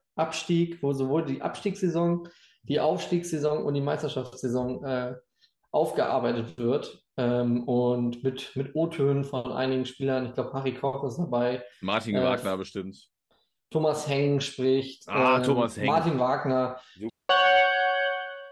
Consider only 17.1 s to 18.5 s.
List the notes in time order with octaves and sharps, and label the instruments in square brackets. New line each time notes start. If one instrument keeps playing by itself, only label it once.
[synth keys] C#5 F#5 F#6 G6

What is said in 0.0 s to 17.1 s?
Abstieg, wo sowohl die Abstiegssaison, die Aufstiegssaison und die Meisterschaftssaison äh, aufgearbeitet wird. Ähm, und mit, mit O-Tönen von einigen Spielern. Ich glaube, Harry Koch ist dabei. Martin Äh, Wagner bestimmt. Thomas Heng spricht. Ah, ähm, Thomas Heng. Martin Wagner Super.